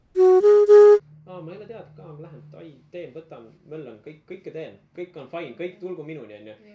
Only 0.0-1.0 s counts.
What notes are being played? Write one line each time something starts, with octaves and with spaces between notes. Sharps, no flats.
F#4
G#4
G#4